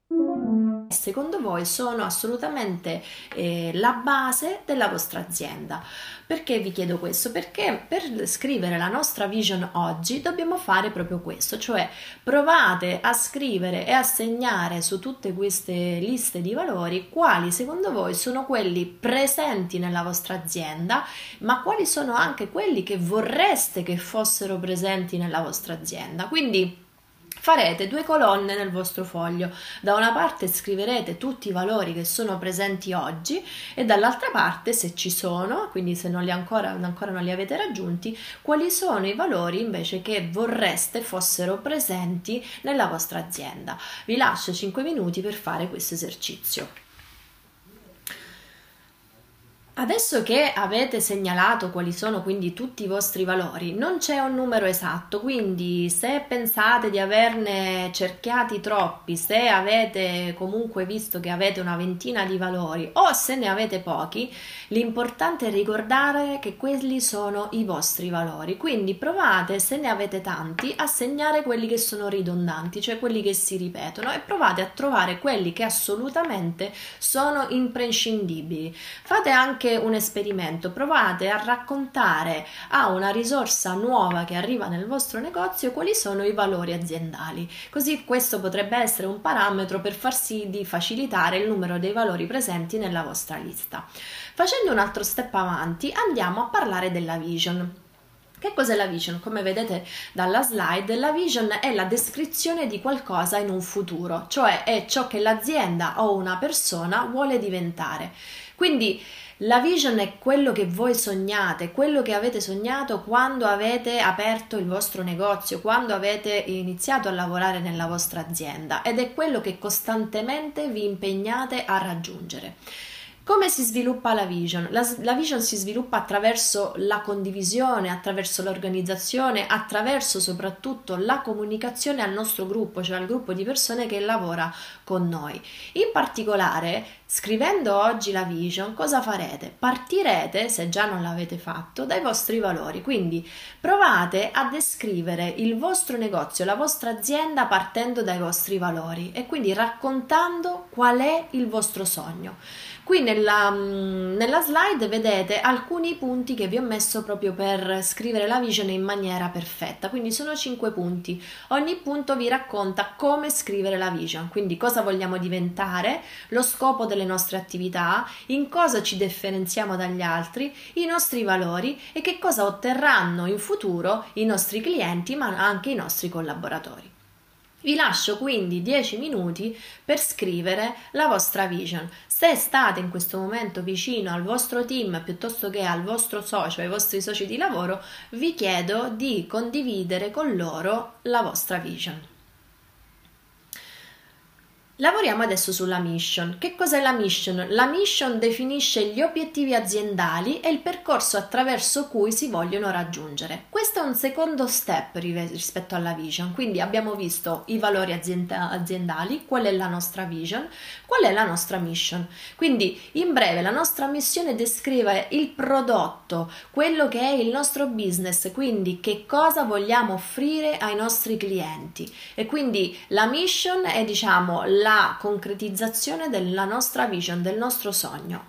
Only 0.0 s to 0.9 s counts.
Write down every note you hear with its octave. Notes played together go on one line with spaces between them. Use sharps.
E4
C#4
F4
B3
A3